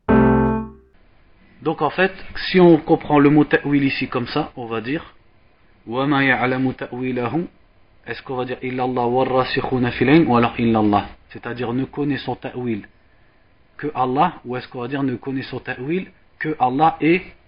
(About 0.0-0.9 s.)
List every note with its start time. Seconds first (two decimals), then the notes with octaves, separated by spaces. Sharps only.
0.08 C2 C3 G3 A3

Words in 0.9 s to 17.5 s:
Donc en fait, si on comprend le mot ta'wil ici comme ça, on va dire وَمَا يَعْلَمُ تَأْوِيلَهُ Est-ce qu'on va dire illallah wa filain ou alors illallah C'est-à-dire ne connaissons ta'wil que Allah, ou est-ce qu'on va dire ne connaissons ta'wil que Allah est